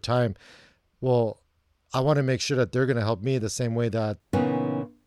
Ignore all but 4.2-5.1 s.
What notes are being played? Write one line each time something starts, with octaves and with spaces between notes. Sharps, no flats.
A#2 C#3 E3 B3 C#4 D#4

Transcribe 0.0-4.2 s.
time well I want to make sure that they're going to help me the same way that